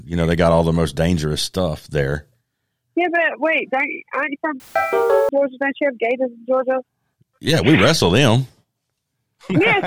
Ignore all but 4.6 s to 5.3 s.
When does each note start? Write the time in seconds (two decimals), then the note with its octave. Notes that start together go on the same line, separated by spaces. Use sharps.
4.75 E5 G5
4.93 G4 A#4
5.10 A4 C#5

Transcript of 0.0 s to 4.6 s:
You know, they got all the most dangerous stuff there. Yeah, but wait, don't you, aren't you from